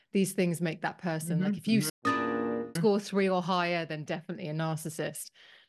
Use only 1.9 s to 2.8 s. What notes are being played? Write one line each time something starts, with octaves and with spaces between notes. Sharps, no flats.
E2 A#2 A#3 C#4 D4 B4 D#6 A6